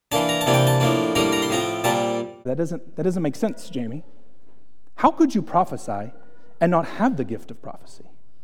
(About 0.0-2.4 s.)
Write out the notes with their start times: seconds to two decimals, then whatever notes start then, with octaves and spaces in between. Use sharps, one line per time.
0.12 E3 A#3 D4 A5
0.29 A#5
0.41 A5
0.46 C3 E3 A#3 D4
0.53 G5
0.67 A5
0.80 A2 F3 A#3 D4
1.15 A2 G3 A#3 D4 A#5
1.32 A#5
1.42 C6
1.49 A2 F3 C4 A#5
1.84 A#2 G3 C4 A5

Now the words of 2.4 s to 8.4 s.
That doesn't, that doesn't make sense, Jamie. How could you prophesy and not have the gift of prophecy?